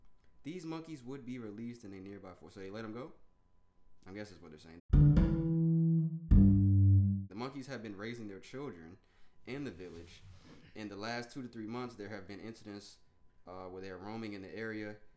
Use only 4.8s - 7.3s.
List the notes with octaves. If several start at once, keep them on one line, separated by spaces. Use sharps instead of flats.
D3
E3
G2